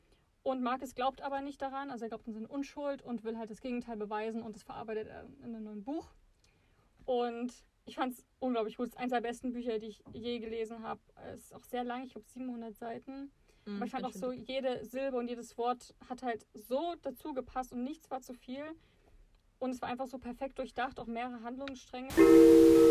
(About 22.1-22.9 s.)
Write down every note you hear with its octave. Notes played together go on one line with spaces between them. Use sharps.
E4 G4 A#4
A#4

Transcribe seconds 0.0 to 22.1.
Und Marcus glaubt aber nicht daran, also er glaubt an seine Unschuld und will halt das Gegenteil beweisen und das verarbeitet er in einem neuen Buch. Und ich fand es unglaublich gut. Es ist eines der besten Bücher, die ich je gelesen habe. Es ist auch sehr lang, ich glaube 700 Seiten. Mhm, Aber ich fand auch so, jede Silbe und jedes Wort hat halt so dazu gepasst und nichts war zu viel. Und es war einfach so perfekt durchdacht, auch mehrere Handlungsstränge.